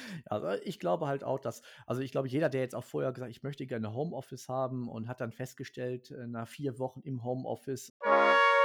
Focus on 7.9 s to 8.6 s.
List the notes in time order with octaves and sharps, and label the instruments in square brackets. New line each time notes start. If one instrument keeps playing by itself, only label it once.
[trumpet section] G#3 C#4 F4 A#4 C#5